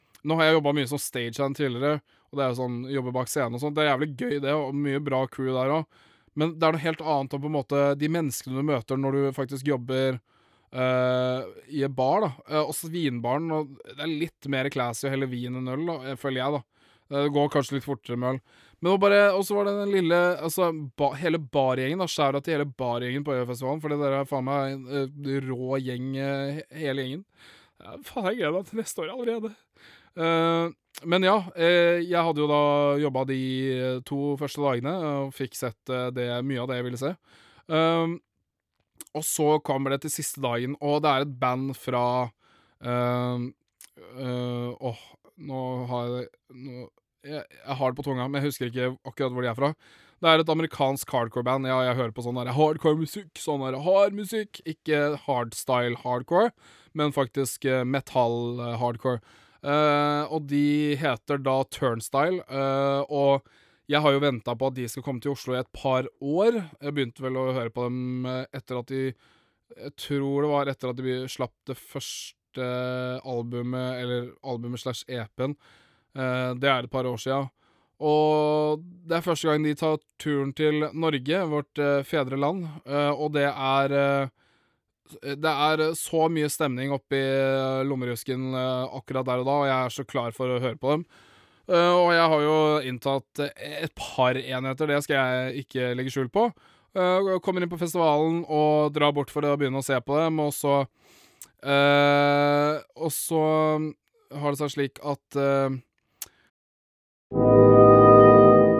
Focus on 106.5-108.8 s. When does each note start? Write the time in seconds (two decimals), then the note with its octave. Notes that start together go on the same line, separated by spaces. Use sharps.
107.34 A1 D#3 B3 G4 D#5